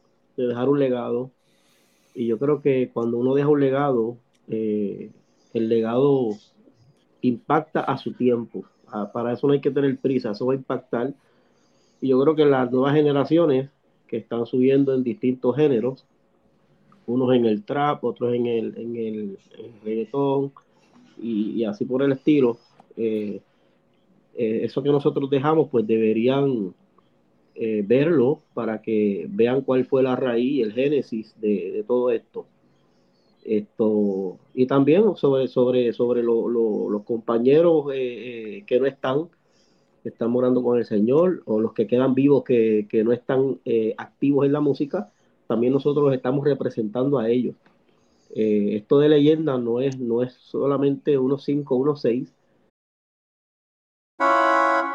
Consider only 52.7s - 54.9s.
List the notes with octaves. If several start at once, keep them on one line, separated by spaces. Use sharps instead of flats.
C#4 E4 F4 C#5 F#5 B5